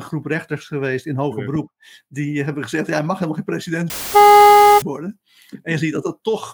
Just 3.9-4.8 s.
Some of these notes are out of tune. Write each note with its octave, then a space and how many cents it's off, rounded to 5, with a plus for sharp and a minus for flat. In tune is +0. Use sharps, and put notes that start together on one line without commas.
G#4 -10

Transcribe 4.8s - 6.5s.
worden. En je ziet dat dat toch